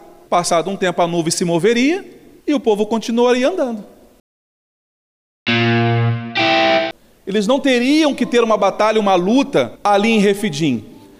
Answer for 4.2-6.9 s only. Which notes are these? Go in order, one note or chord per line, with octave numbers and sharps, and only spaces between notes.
A#2
E4 G4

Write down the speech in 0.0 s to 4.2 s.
passado um tempo a nuvem se moveria e o povo continuaria andando.